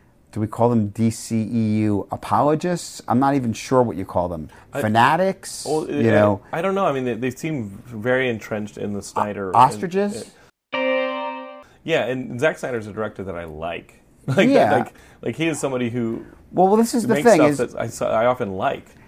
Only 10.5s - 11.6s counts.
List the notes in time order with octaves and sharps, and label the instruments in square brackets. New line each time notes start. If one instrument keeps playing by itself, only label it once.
[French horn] C4 [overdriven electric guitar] C5 [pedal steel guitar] D5 A#5